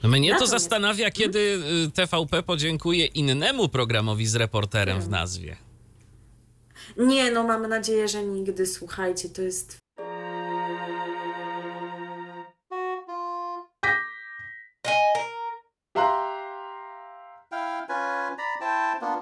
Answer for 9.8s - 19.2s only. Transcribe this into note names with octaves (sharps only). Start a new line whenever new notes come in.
F3 G#4 D5 A#5
F#4
F4
D6 G6 A#6 B6
D#5 F#5 G#5
A#4
G4 E5 F5 A#5 C6 F#6
E4 F5 G5
C#4 F4 B4 G#5
D5 A#5 B5
E4 C5 G5 A5
A#3 B3 D4 F4